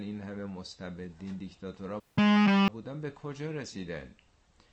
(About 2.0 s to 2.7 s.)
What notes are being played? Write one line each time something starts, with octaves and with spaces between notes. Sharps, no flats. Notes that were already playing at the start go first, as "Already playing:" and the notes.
G#3
G3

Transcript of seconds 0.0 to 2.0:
این همه مستبدین دیکتاتورا